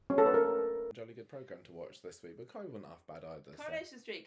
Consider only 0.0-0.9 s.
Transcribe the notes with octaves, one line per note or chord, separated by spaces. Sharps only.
C#4
A4
B4
A#4